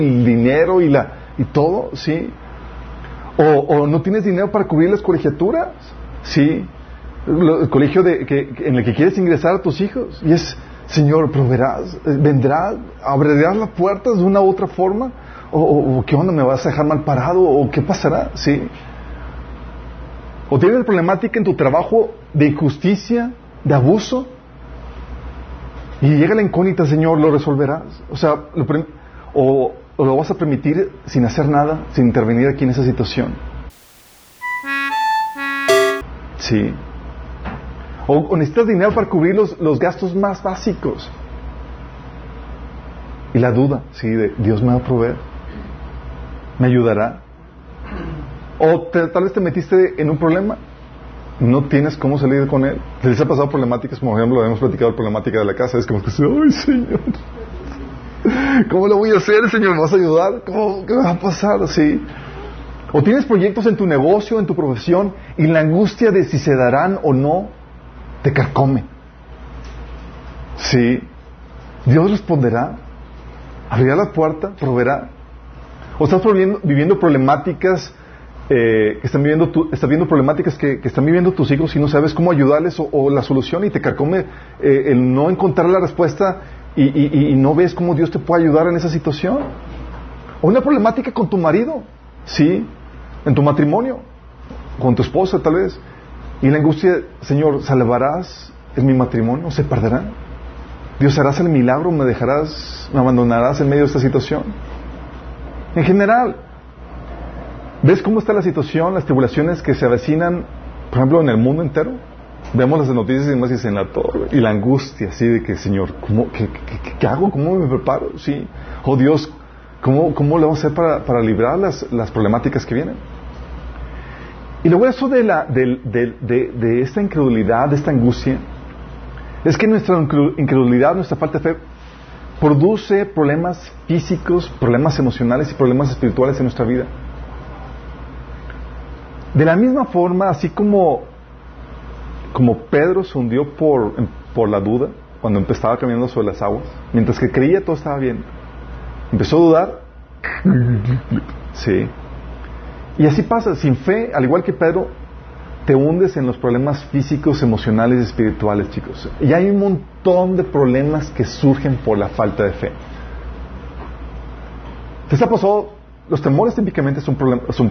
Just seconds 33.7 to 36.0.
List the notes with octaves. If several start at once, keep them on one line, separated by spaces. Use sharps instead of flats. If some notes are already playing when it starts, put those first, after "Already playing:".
B5
C#4
A5
C#4
G4 E5